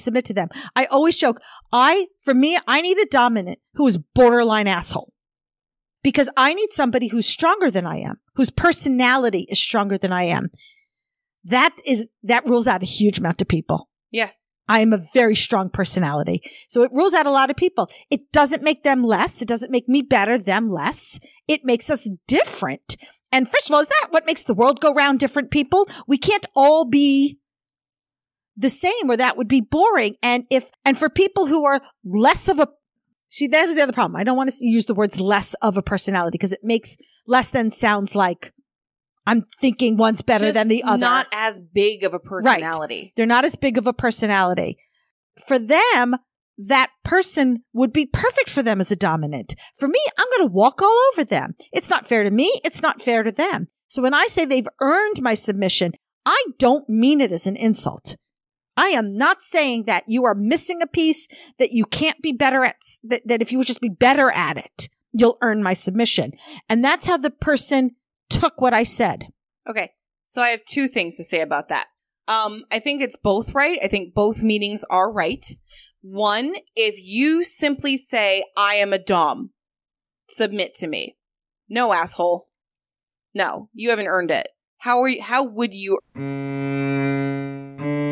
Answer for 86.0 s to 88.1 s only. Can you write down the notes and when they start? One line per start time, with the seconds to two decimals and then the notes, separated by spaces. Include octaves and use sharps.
86.17 C#3
87.79 D3